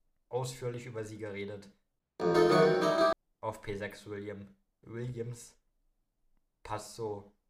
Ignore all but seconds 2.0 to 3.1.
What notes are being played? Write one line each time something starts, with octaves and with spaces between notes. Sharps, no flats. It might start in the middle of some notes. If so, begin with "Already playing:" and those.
A1 F2
G#3 D#4 F4 A4
F#2 D#3 E3 C#4 F#4 C#6
C4
G3 D#4 E4 A#5
E4 G4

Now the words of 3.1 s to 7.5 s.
Auf P6 William. Williams passt so,